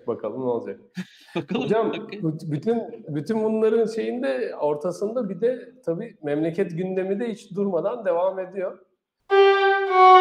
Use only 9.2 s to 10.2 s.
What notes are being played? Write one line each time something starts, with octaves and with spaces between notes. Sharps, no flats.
G4
F#4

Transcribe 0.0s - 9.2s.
Bakalım ne olacak. Bakalım. Hocam bütün bütün bunların şeyinde ortasında bir de tabii memleket gündemi de hiç durmadan devam ediyor.